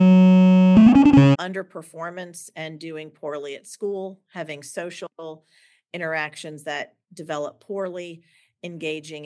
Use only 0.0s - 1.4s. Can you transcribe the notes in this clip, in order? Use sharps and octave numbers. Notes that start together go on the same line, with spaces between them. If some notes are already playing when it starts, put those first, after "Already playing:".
Already playing: F#3
A3
B3
C#4
D4
C#3 C#4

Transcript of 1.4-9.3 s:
underperformance and doing poorly at school, having social interactions that develop poorly, engaging